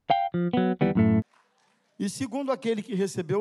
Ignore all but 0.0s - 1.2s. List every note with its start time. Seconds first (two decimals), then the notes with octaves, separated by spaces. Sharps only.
0.10 F5 G5
0.34 F3
0.53 F#3 B3
0.81 D#2 E3 G3 B3
0.95 F#2 A2 A3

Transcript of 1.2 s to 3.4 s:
E segundo aquele que recebeu